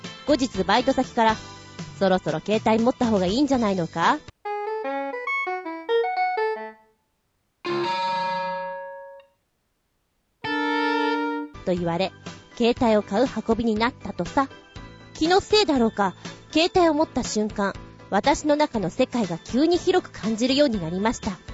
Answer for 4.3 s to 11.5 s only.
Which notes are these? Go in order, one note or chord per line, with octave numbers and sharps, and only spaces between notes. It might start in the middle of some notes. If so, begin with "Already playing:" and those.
G#4
A4
C#4
B4
C#6
F#4
E4
A#4
F#5
F#5
A4
A3
C#2 F4
C#5 A#5
D4 A4 A#4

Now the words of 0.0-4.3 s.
後日バイト先から、そろそろ携帯持った方がいいんじゃないのか？